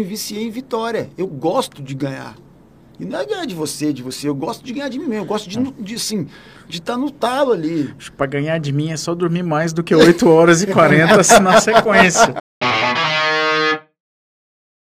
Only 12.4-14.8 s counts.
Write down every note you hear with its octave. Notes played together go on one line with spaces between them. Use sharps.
B2
A2
B2
E3
D#3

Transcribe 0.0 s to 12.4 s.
viciei em vitória. Eu gosto de ganhar. E não é ganhar de você, de você. Eu gosto de ganhar de mim mesmo. Eu gosto de, de assim, de estar tá no talo ali. Acho que para ganhar de mim é só dormir mais do que 8 horas e 40 na sequência.